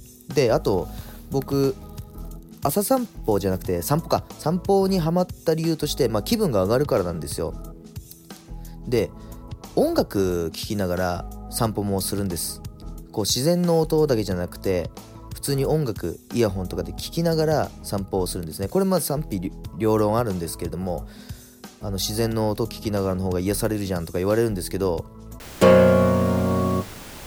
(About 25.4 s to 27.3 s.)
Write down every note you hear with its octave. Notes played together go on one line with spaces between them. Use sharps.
F#2 B2 F#3 A#3 C5